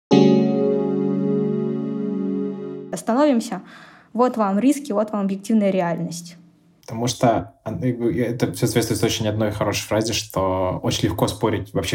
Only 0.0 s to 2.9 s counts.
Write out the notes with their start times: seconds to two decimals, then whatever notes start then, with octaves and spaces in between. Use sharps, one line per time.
0.11 D3 G3 A3 C#4 F#4 G#4